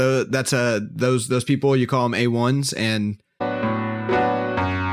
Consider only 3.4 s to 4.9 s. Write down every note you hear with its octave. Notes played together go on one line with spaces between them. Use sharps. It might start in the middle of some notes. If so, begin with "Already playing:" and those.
Already playing: A2 F#3 B3 D4 F#4
A2
F#3 B3 D4 F#4
F#2